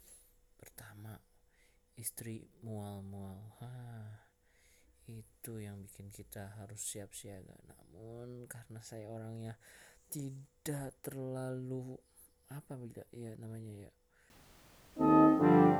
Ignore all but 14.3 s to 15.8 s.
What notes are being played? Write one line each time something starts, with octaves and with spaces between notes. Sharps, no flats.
D#2 C4 D#4 A4 D#5
G2 D3 F3 G3 C4 D4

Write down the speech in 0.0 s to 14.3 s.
Pertama, istri mual-mual. Ha, itu yang bikin kita harus siap siaga namun karena saya orangnya tidak terlalu apa bila ya namanya ya